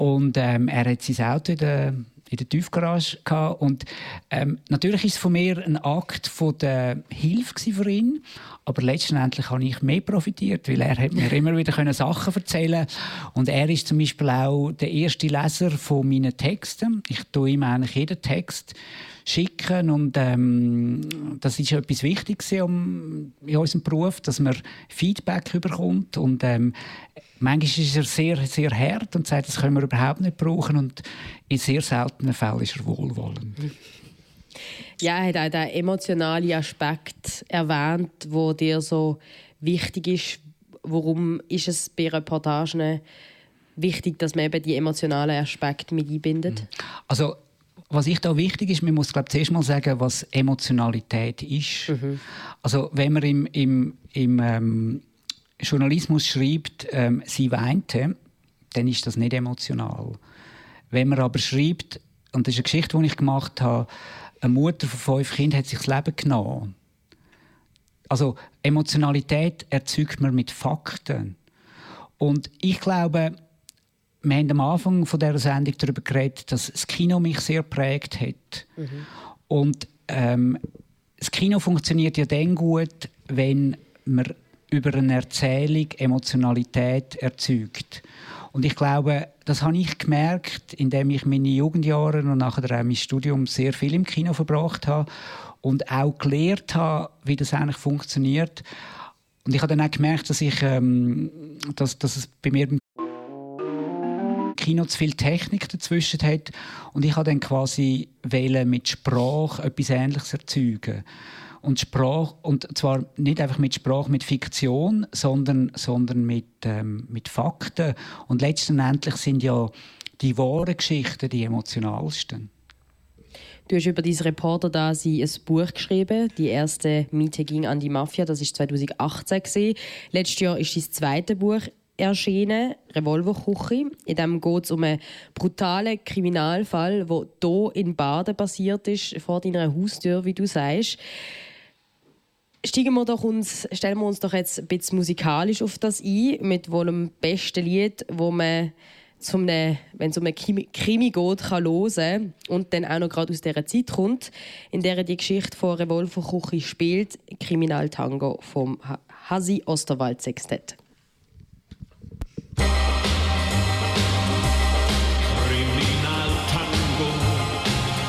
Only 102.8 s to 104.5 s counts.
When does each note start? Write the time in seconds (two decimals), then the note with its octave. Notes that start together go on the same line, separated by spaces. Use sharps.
102.98 B2 E4
103.28 C#3
103.59 D#3 F#4
103.68 D4
103.78 C#4
103.88 F3
104.03 B3
104.18 G3 A#3
104.29 B3
104.39 D#4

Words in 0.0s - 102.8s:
Und ähm, er hat sein Auto in der, in der Tiefgarage gehabt. Und ähm, natürlich ist es von mir ein Akt von der Hilfe für ihn. Aber letztendlich habe ich mehr profitiert, weil er hat mir immer wieder können Sachen erzählen Und er ist zum Beispiel auch der erste Leser von meinen Texten. Ich tue ihm eigentlich jeden Text schicken und ähm, das ist etwas Wichtiges in unserem Beruf, dass man Feedback bekommt und ähm, manchmal ist er sehr, sehr hart und sagt, das können wir überhaupt nicht brauchen und in sehr seltenen Fällen ist er wohlwollend. Ja, er hat auch den emotionalen Aspekt erwähnt, wo dir so wichtig ist. Warum ist es bei Reportagen wichtig, dass man eben die emotionalen Aspekte mit einbindet? Also was ich da wichtig ist, man muss glaube zuerst mal sagen, was Emotionalität ist. Mhm. Also wenn man im, im, im ähm, Journalismus schreibt, ähm, sie weinte, dann ist das nicht emotional. Wenn man aber schreibt, und das ist eine Geschichte, die ich gemacht habe, eine Mutter von fünf Kindern hat sich das Leben genommen. Also Emotionalität erzeugt man mit Fakten. Und ich glaube, wir haben am Anfang von dieser Sendung darüber geredet, dass das Kino mich sehr prägt hat. Mhm. Und ähm, das Kino funktioniert ja dann gut, wenn man über eine Erzählung Emotionalität erzeugt. Und ich glaube, das habe ich gemerkt, indem ich meine Jugendjahre und nachher auch mein Studium sehr viel im Kino verbracht habe und auch gelernt habe, wie das eigentlich funktioniert. Und ich habe dann auch gemerkt, dass ich, ähm, dass, dass es bei mir im